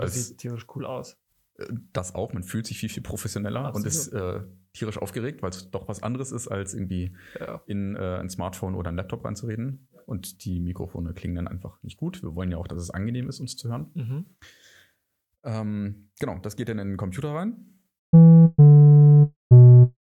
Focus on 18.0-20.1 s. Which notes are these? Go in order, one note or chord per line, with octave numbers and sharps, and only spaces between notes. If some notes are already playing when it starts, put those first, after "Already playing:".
E3
D3
B2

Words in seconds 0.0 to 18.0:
Und das als, sieht tierisch cool aus das auch. Man fühlt sich viel, viel professioneller Absolut. und ist äh, tierisch aufgeregt, weil es doch was anderes ist, als irgendwie ja. in äh, ein Smartphone oder ein Laptop reinzureden. Und die Mikrofone klingen dann einfach nicht gut. Wir wollen ja auch, dass es angenehm ist, uns zu hören. Mhm. Ähm, genau, das geht dann in den Computer rein.